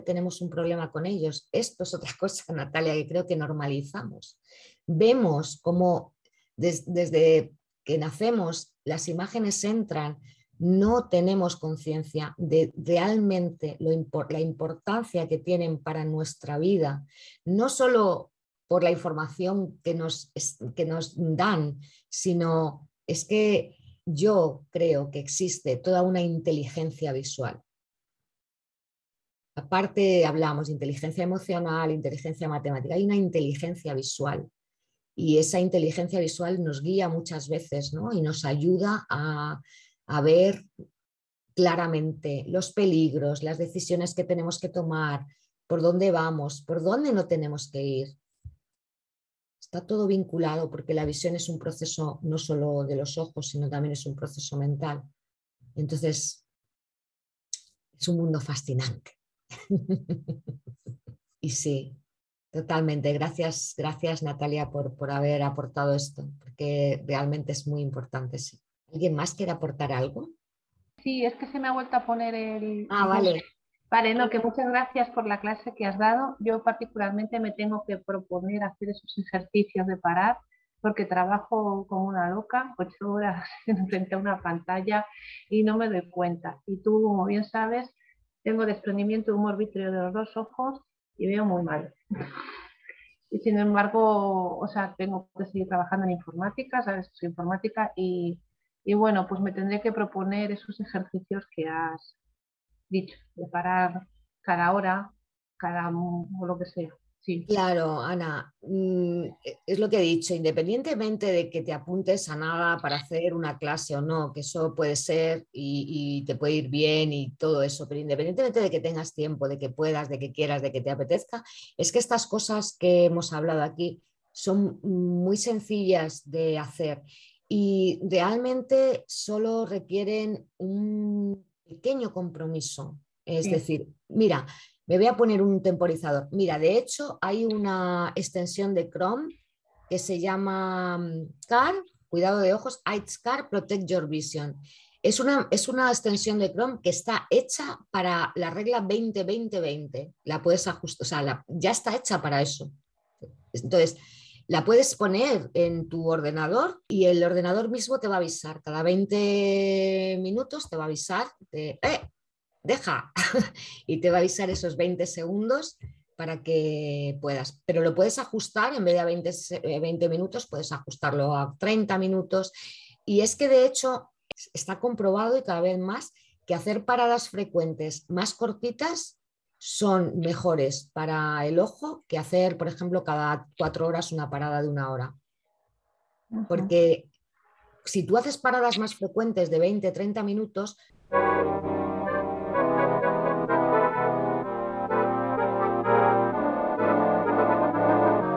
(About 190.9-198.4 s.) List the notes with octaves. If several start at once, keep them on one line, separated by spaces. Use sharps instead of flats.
F#2 D#3 G3 B4 C#5
F#2 D#3 G3
F#2 D#3 G3 C5 D5
C3 E3 G#3 B3 B4 C#5
B4 C#5
C3 E3 G#3 B3 B4 C#5
B4 C#5
C3 E3 G#3 B3 A#4 C5
A4 B4
C3 E3 G#3 B3
A#2 G3 C4
A#2 G3 C4 A4 B4
A#2 G3 C4 G#4 A#4
G4 A4
A#2 G3 C4 G#4 A#4
A2 F3 G#3 B3 D4
A2 F3 G#3 B3 D4 A4 B4
A2 F3 G#3 B3 D4 G#4 A#4
A4 B4
A4 B4
D#4 F4
A2 F3 G#3 B3 D4 E4
D#4
D#4
C#3 F#3 A#3 D#4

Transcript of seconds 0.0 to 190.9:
tenemos un problema con ellos. Esto es otra cosa, Natalia, que creo que normalizamos. Vemos como desde que nacemos, las imágenes entran, no tenemos conciencia de realmente la importancia que tienen para nuestra vida, no solo por la información que nos, que nos dan, sino es que yo creo que existe toda una inteligencia visual. Aparte hablamos de inteligencia emocional, inteligencia matemática, hay una inteligencia visual y esa inteligencia visual nos guía muchas veces ¿no? y nos ayuda a, ver claramente los peligros, las decisiones que tenemos que tomar, por dónde vamos, por dónde no tenemos que ir. Está todo vinculado porque la visión es un proceso no solo de los ojos, sino también es un proceso mental. Entonces, es un mundo fascinante. y sí, Totalmente, gracias, gracias Natalia por, por haber aportado esto, porque realmente es muy importante. Sí. ¿Alguien más quiere aportar algo? Sí, es que se me ha vuelto a poner el... Ah, vale. Vale, no, que muchas gracias por la clase que has dado. Yo particularmente me tengo que proponer hacer esos ejercicios de parar porque trabajo como una loca, ocho horas frente a una pantalla y no me doy cuenta. Y tú, como bien sabes, tengo desprendimiento de humor vítreo de los dos ojos y veo muy mal. Y sin embargo, o sea, tengo que seguir trabajando en informática, ¿sabes? Soy informática y, y bueno, pues me tendré que proponer esos ejercicios que has dicho, de parar cada hora, cada o lo que sea. Claro, Ana, mm, e, es lo que he dicho, independientemente de que te apuntes a nada para hacer una clase o no, que eso puede ser y, te puede ir bien y todo eso, pero independientemente de que tengas tiempo, de que puedas, de que quieras, de que te apetezca, es que estas cosas que hemos hablado aquí son muy sencillas de hacer y realmente solo requieren un pequeño compromiso. Es decir, mira, me voy a poner un temporizador. Mira, de hecho hay una extensión de Chrome que se llama mm, CAR cuidado de ojos, Scar Protect Your Vision. Es una, es una extensión de Chrome que está hecha para la regla 20-20-20. La puedes ajustar, o sea, ya está hecha para eso. Entonces, la puedes poner en tu ordenador y el ordenador mismo te va a avisar. Cada 20 minutos te va a avisar de, ¡eh! Deja. y te va a avisar esos 20 segundos para que puedas. Pero lo puedes ajustar en vez de a 20, 20 eh, minutos, puedes ajustarlo a 30 minutos. Y es que de hecho está comprobado y cada vez más que hacer paradas frecuentes más cortitas son mejores para el ojo que hacer, por ejemplo, cada cuatro horas una parada de una hora. Porque si tú haces paradas más frecuentes de 20, 30 minutos,